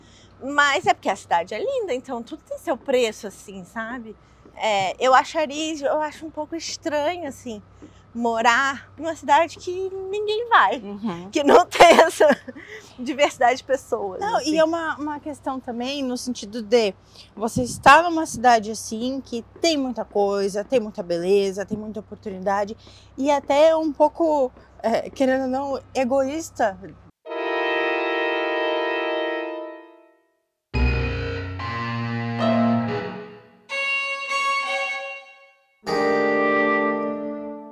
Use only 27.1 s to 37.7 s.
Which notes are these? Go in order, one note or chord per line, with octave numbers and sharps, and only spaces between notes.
E4 F4 G4 A4 A#4 D#5
C2 F#2 B2 G#4 A#4 D#7
A#2 C6
A#3 C5 D#5 E5
F#3 G#4 B4
C#5
C#5 C#6
C#5 G5
D#3 G#3 A3 D4 G4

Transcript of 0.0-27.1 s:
Mas é porque a cidade é linda, então tudo tem seu preço, assim, sabe? É, eu acharia, eu acho um pouco estranho, assim, morar numa cidade que ninguém vai. Uhum. Que não tem essa diversidade de pessoas. Não, assim. e é uma, uma questão também no sentido de você está numa cidade assim que tem muita coisa, tem muita beleza, tem muita oportunidade e até um pouco, é, querendo ou não, egoísta